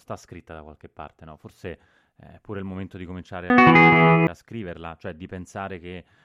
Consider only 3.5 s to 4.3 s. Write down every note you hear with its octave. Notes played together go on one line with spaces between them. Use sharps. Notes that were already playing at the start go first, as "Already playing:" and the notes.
Already playing: B3
F#4
E3
G#4
E3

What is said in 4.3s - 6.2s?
a scriverla, cioè di pensare che